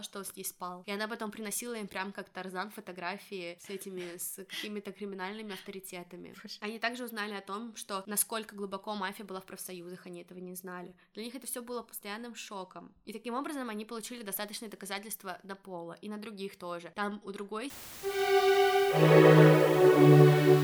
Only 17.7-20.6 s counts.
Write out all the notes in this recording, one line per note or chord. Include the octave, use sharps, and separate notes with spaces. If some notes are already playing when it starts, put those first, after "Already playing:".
G4 F#5
D#3 F#4 A4 B4 C#5 D#5
D3 F#4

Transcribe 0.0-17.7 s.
что он с ней спал. И она потом приносила им прям как Тарзан фотографии с этими, с какими-то криминальными авторитетами. Они также узнали о том, что насколько глубоко мафия была в профсоюзах, они этого не знали. Для них это все было постоянным шоком. И таким образом они получили достаточные доказательства на Пола и на других тоже. Там у другой